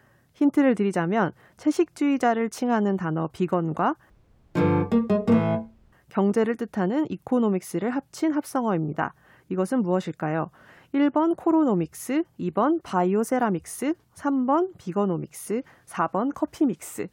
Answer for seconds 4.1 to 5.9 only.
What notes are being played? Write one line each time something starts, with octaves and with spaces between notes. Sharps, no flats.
G2 D3 F3
A#3
G#3
A2 E3 A#3